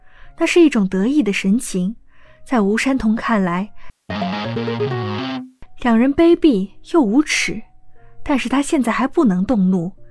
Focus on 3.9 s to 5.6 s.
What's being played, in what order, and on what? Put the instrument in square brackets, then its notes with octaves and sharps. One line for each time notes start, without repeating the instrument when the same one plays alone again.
[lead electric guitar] F#2 [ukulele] D#5
[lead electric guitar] G#2
[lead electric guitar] F#2 [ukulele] F5
[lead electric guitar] G#2 [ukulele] D#5
[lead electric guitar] A#2 [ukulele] C#5
[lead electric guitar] A#2 [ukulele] A#4
[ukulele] A#4
[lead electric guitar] A#2 [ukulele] G#4
[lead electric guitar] C3
[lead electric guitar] A#2 [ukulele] F#4
[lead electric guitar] G#2
C3